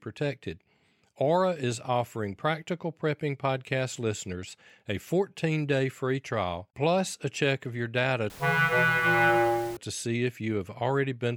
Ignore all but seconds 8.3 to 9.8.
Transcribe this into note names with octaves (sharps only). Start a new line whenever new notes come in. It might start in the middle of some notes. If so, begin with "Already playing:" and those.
C#3 E3
B2 E3
A#2 E3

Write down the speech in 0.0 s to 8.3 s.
protected. Aura is offering Practical Prepping Podcast listeners a 14 day free trial, plus a check of your data